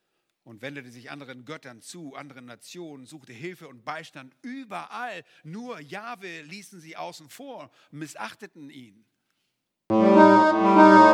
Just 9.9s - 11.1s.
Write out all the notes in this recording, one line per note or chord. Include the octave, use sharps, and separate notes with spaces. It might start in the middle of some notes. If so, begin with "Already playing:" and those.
Already playing: A2
G3
D#4
A2
A2
G3
D#4
A2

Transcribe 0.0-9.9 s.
und wendete sich anderen Göttern zu, anderen Nationen, suchte Hilfe und Beistand überall. Nur Jahwe ließen sie außen vor, missachteten ihn.